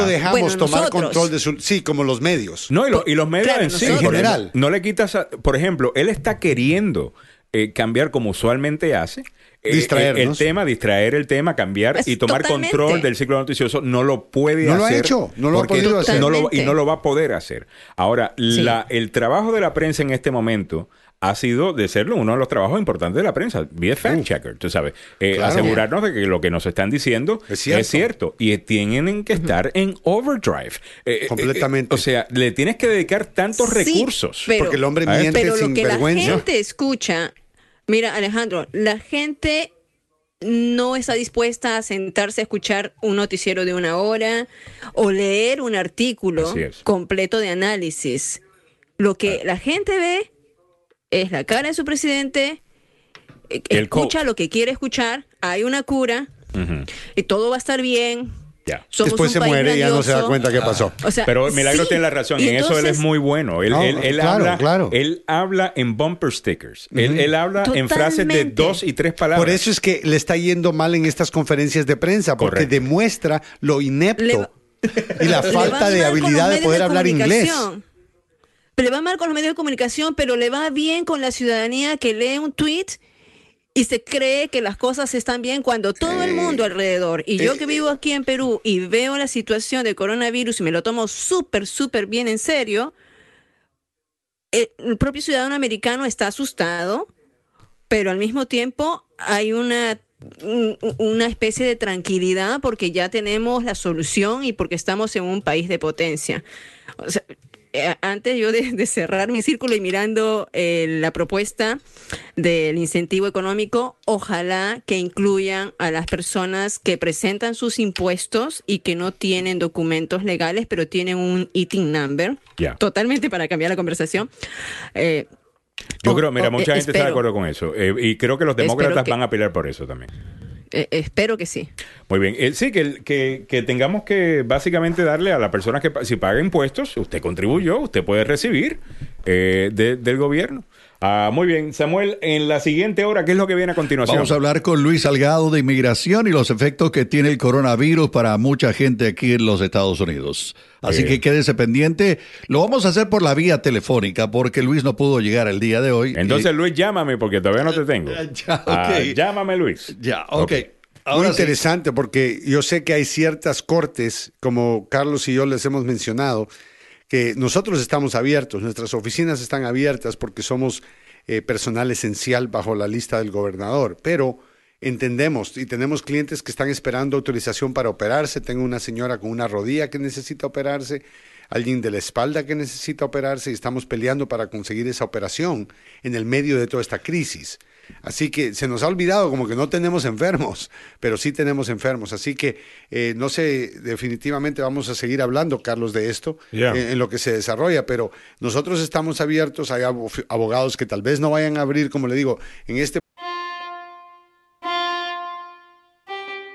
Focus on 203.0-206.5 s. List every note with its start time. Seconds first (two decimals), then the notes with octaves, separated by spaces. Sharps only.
203.19 F4
204.64 F4
206.08 G4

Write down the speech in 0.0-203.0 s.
lo dejamos Bueno, tomar nosotros. control de su, sí, como los medios. No, y, lo- y los medios Claro, en sí. En general. No, no le quitas, a- por ejemplo, él está queriendo eh, cambiar como usualmente hace. eh, Distraernos. el tema, distraer el tema, cambiar Es y tomar totalmente. control del ciclo noticioso. No lo puede No lo ha hacer. hecho, no lo ha porque podido hacer. no lo- y no lo va a poder hacer. Ahora, Sí. la, el trabajo de la prensa en este momento ha sido de serlo uno de los trabajos importantes de la prensa. Be a fact checker, tú sabes. Eh, Claro. Asegurarnos de que lo que nos están diciendo Es cierto. es cierto. Y tienen que estar en overdrive. Eh, eh, Completamente. eh, o sea, le tienes que dedicar tantos Sí, recursos. pero- porque el hombre miente Pero lo sin que vergüenza. la gente escucha, mira Alejandro, la gente no está dispuesta a sentarse a escuchar un noticiero de una hora o leer un artículo completo de análisis. Lo que la gente ve es la cara de su presidente, eh, El escucha lo que quiere escuchar, hay una cura y todo va a estar bien. Ya. Después se muere y ya no se da cuenta qué pasó. O sea, Pero Milagro sí, tiene la razón. y En eso él es muy bueno. Él, No, él- él claro, habla, claro. él habla en bumper stickers. Él, él habla en frases de dos y tres palabras. Por eso es que le está yendo mal en estas conferencias de prensa, porque Correcto. demuestra lo inepto Le y la falta de habilidad de poder hablar inglés. Le va mal con los medios de comunicación, pero le va bien con la ciudadanía que lee un tweet y se cree que las cosas están bien cuando todo el mundo alrededor, y yo que vivo aquí en Perú y veo la situación del coronavirus y me lo tomo súper, súper bien en serio, el, el propio ciudadano americano está asustado, pero al mismo tiempo hay una, un- una especie de tranquilidad porque ya tenemos la solución y porque estamos en un país de potencia. O sea, eh, antes yo de, de cerrar mi círculo y mirando eh, la propuesta del incentivo económico, ojalá que incluyan a las personas que presentan sus impuestos y que no tienen documentos legales, pero tienen un eating number. Ya. Totalmente para cambiar la conversación. Eh, Yo o- creo, mira, o- mucha eh, gente está de acuerdo con eso. Y creo que los demócratas que- van a pelear por eso también. Eh, espero que sí. Muy bien. Eh, sí, que, que, tengamos que básicamente darle a la persona que si paga impuestos, usted contribuyó, usted puede recibir eh, de- del gobierno. Ah, muy bien. Samuel, en la siguiente hora, ¿qué es lo que viene a continuación? Vamos a hablar con Luis Salgado de inmigración y los efectos que tiene el coronavirus para mucha gente aquí en los Estados Unidos. Así Eh. que quédese pendiente. Lo vamos a hacer por la vía telefónica porque Luis no pudo llegar el día de hoy. Entonces, Y- Luis, llámame porque todavía no te tengo. Ya, Ah, ok. llámame, Luis. ya, ok. Muy Ahora sí. interesante porque yo sé que hay ciertas cortes, como Carlos y yo les hemos mencionado, que nosotros estamos abiertos, nuestras oficinas están abiertas porque somos eh, personal esencial bajo la lista del gobernador, pero entendemos y tenemos clientes que están esperando autorización para operarse. Tengo una señora con una rodilla que necesita operarse, alguien de la espalda que necesita operarse y estamos peleando para conseguir esa operación en el medio de toda esta crisis. Así que se nos ha olvidado como que no tenemos enfermos, pero sí tenemos enfermos. Así que eh, no sé, definitivamente vamos a seguir hablando, Carlos, de esto Yeah. en, en lo que se desarrolla, pero nosotros estamos abiertos. Hay abo- abogados que tal vez no vayan a abrir, como le digo, en este